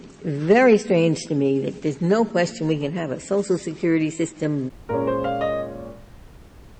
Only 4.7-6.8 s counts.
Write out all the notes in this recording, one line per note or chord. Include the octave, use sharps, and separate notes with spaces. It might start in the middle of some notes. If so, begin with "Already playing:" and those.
A#2 G#3 C#4 A#4
C5
F5
D#5